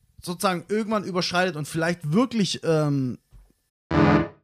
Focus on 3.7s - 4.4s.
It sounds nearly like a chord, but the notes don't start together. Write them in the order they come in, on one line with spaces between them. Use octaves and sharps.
E2 D3 G#2